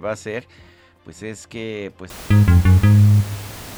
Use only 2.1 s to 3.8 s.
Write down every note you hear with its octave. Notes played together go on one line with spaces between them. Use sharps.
G#2
F2
F#2
G#2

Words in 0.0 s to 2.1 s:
va a hacer, pues es que pues